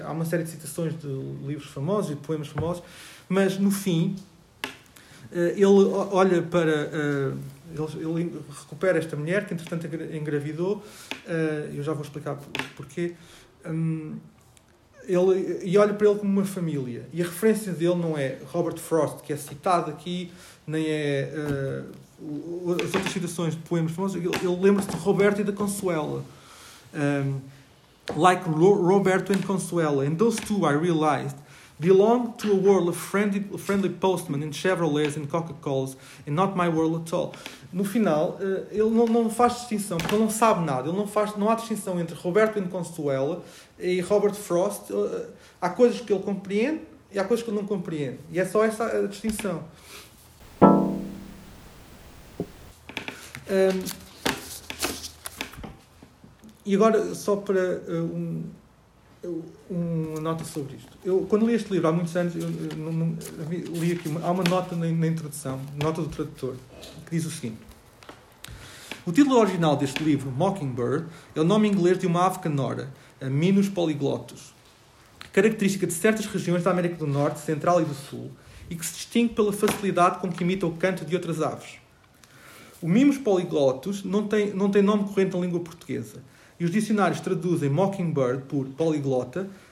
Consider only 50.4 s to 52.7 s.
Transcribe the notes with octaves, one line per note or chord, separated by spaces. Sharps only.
E3 G3 A#3 C#4 E4 A4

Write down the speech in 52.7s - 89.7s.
Um, e agora, só para uh, um, uma nota sobre isto. Eu, quando li este livro, há muitos anos, eu, eu, eu li aqui, há uma nota na, na, introdução, nota do tradutor, que diz o seguinte. O título original deste livro, Mockingbird, é o nome inglês de uma ave canora, a Minus polyglotus característica de certas regiões da América do Norte, Central e do Sul, e que se distingue pela facilidade com que imita o canto de outras aves. O Mimos polyglotus não tem, não tem nome corrente na língua portuguesa, e os dicionários traduzem mockingbird por poliglota,